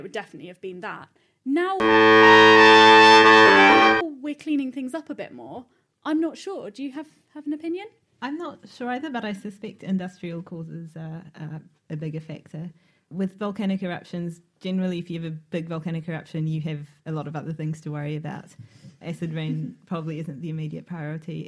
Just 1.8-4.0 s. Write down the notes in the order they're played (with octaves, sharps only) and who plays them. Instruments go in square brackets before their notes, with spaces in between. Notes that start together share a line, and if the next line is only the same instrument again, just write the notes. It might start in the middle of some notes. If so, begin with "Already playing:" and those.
Already playing: [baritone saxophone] A2
[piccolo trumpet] A5
A#5
A5
[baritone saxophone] A2 [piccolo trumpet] A5
[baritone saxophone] G2
[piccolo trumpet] G5
[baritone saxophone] A2
A2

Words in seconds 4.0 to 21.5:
we're cleaning things up a bit more. I'm not sure. Do you have have an opinion? I'm not sure either, but I suspect industrial causes are, are a bigger factor. With volcanic eruptions, generally, if you have a big volcanic eruption, you have a lot of other things to worry about acid rain probably isn't the immediate priority.